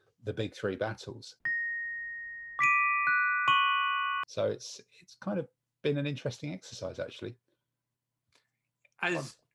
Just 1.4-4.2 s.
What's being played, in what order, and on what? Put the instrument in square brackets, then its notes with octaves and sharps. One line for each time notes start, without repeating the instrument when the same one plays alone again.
[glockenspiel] A#6
D6 B6 D7 D#7
F#6
C#6 D#7 F#7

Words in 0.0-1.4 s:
the big three battles.